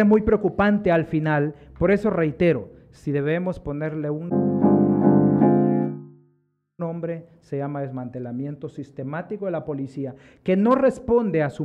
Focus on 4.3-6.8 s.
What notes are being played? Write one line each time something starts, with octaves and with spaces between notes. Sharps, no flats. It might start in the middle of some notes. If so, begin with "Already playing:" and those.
Already playing: G2 D3 G#3 C4 F4
G2 D3 G#3 C4 F4
G2 D3 G#3 C4 F4
D3 G#3 C4 F4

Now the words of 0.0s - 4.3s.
es muy preocupante al final, por eso reitero, si debemos ponerle un